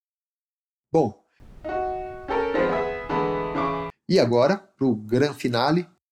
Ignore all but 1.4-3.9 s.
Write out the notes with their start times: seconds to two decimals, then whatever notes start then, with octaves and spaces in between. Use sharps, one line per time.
1.64 D#4 F#4
2.28 C#4 G4 A4 A#4
2.54 D#3 F3 G#3 B3 C4
2.69 B3 G#4 E5
3.09 D3 E3 G#3 A3 B3
3.55 C#3 E3 C#6 D6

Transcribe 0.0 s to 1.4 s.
Bom,